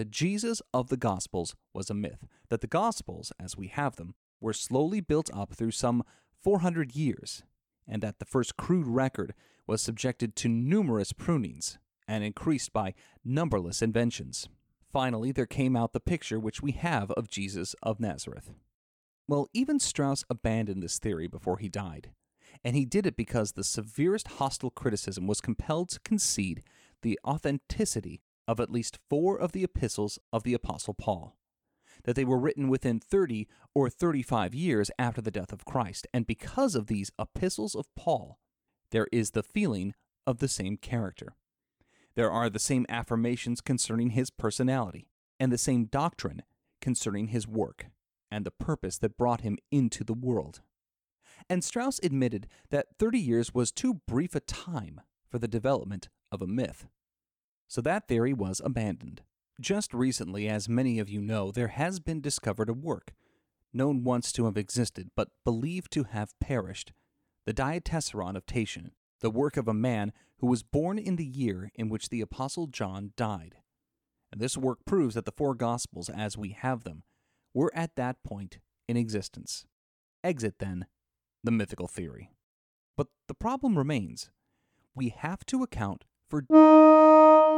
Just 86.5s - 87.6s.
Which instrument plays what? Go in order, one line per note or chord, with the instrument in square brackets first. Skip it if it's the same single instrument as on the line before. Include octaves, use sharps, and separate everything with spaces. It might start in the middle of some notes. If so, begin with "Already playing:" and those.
[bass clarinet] D#4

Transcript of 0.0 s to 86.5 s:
the Jesus of the Gospels was a myth, that the Gospels, as we have them, were slowly built up through some 400 years, and that the first crude record was subjected to numerous prunings and increased by numberless inventions. Finally, there came out the picture which we have of Jesus of Nazareth. Well, even Strauss abandoned this theory before he died, and he did it because the severest hostile criticism was compelled to concede the authenticity of at least four of the epistles of the Apostle Paul, that they were written within 30 or 35 years after the death of Christ, and because of these epistles of Paul, there is the feeling of the same character. There are the same affirmations concerning his personality, and the same doctrine concerning his work, and the purpose that brought him into the world. And Strauss admitted that 30 years was too brief a time for the development of a myth. So that theory was abandoned. Just recently, as many of you know, there has been discovered a work, known once to have existed but believed to have perished, the Diatessaron of Tatian, the work of a man who was born in the year in which the Apostle John died. And this work proves that the four Gospels, as we have them, were at that point in existence. Exit, then, the mythical theory. But the problem remains. We have to account for